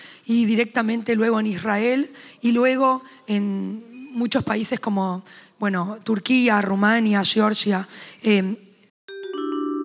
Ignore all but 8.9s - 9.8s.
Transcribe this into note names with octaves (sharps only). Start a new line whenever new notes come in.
G4
F#4
D4
E4
D4